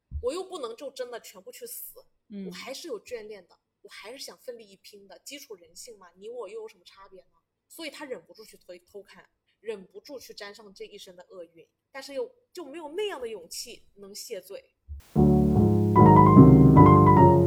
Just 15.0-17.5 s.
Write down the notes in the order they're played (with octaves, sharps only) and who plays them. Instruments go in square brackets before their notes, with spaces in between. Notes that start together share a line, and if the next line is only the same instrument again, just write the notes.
[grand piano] D2 D3 F#3
G#2 F3
G#2 D#3 F#3 B5
A#5
B5
C6
C#2 C3 D#3 F#3
G2 D3 F3 B5
C6
C6
B5
F#2 C#3 F3 A#5